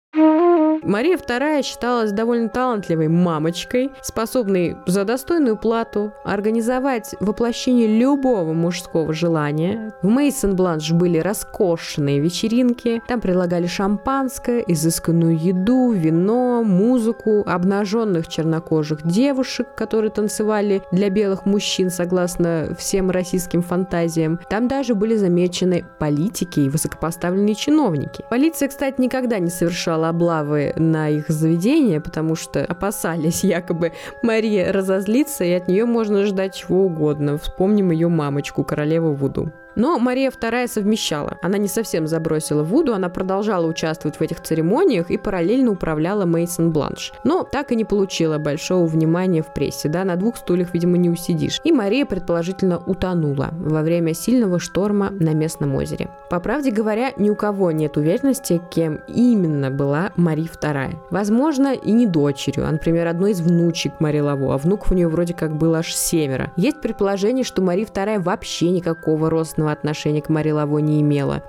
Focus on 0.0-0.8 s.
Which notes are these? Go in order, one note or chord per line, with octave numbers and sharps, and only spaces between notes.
D#4
F4
D#4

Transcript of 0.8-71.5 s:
Мария II считалась довольно талантливой мамочкой, способной за достойную плату организовать воплощение любого мужского желания. В Мейсон Бланш были роскошные вечеринки, там предлагали шампанское, изысканную еду, вино, музыку, обнаженных чернокожих девушек, которые танцевали для белых мужчин согласно всем российским фантазиям. Там даже были замечены политики и высокопоставленные чиновники. Полиция, кстати, никогда не совершала облавы на их заведения, потому что опасались якобы Мария разозлится, и от нее можно ждать чего угодно. Вспомним ее мамочку, королеву Вуду. Но Мария II совмещала. Она не совсем забросила Вуду, она продолжала участвовать в этих церемониях и параллельно управляла Мейсон Бланш. Но так и не получила большого внимания в прессе, да, на двух стульях, видимо, не усидишь. И Мария, предположительно, утонула во время сильного шторма на местном озере. По правде говоря, ни у кого нет уверенности, кем именно была Мария II. Возможно, и не дочерью, а, например, одной из внучек Мари Лаво, а внуков у нее вроде как было аж семеро. Есть предположение, что Мария II вообще никакого родственного личного отношения к Мари Лаво не имела.